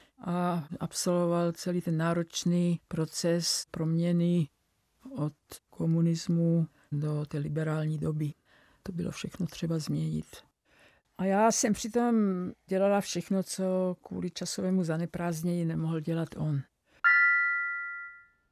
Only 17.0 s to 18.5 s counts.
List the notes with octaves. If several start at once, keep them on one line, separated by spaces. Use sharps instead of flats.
F6 A6 B6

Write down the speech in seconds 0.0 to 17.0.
a absolvoval celý ten náročný proces proměny od komunismu do té liberální doby. To bylo všechno třeba změnit. A já jsem přitom dělala všechno, co kvůli časovému zaneprázdnění nemohl dělat on.